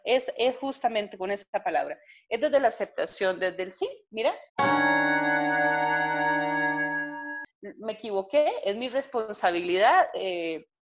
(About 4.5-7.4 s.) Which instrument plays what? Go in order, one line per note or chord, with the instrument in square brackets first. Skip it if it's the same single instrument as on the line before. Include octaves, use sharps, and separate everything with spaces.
[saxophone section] D#3 F#5 [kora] C#4 [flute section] D4 A#5 G#6